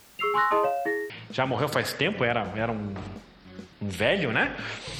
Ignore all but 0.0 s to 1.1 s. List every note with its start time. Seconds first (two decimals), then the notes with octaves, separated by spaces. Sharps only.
0.19 G#4 C#6 E6 C7 F7
0.34 G#5 C6 C#6 E6 F#6 A#6
0.50 E4 G#4 D#5 A5 C6 D#6
0.63 C#5 F5 E7
0.85 E4 G#4 A#6